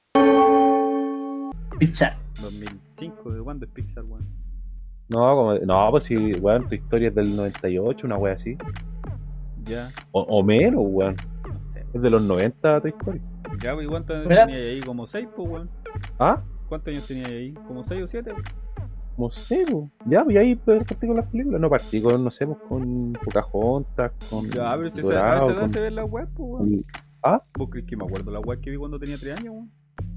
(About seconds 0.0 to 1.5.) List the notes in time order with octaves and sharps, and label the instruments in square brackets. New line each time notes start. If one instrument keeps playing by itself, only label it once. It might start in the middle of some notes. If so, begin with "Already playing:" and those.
[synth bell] C#4 A4 C#5 G5 C#6